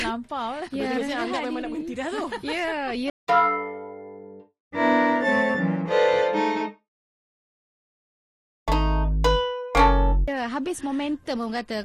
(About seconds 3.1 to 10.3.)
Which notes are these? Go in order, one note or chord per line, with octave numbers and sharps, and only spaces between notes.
G2 G3 A4 F5
B3 D4 E4 A#4
A3 C4 C#5 A5 A6
A#2 E3 F#3 C#4
F4 A4 B4 C5 D5 D#5
G#3 A3 D#4
G#1 A3 D#4
B4
F#1 A#3 C#4 A4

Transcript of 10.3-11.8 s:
Yeah. Habis momentum orang kata.